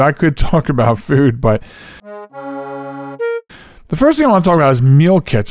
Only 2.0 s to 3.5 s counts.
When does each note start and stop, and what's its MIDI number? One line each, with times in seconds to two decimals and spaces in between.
2.03 2.24 56
2.32 3.14 49
2.32 3.14 61
3.19 3.37 70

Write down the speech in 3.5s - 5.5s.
the first thing I want to talk about is meal kits.